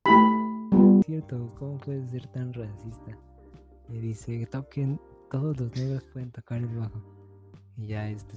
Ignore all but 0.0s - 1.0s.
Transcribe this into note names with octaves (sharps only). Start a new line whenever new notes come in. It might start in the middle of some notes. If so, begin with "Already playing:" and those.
A3 E4 G4 B5
G3 B3 F4